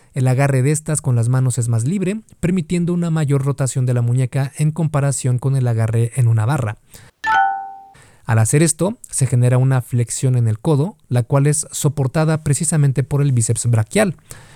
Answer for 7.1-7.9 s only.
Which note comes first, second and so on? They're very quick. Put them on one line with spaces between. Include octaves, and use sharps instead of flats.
A6 A5 E6 F#6 G5